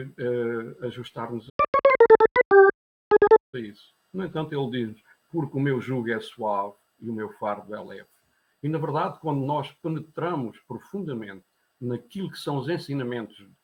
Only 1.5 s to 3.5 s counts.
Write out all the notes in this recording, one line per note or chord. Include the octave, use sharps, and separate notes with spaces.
D5
C#5
C#5
C5
A#4
A4
A4
B4
G4
G#4
G#4
A4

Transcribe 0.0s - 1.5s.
uh, ajustarmos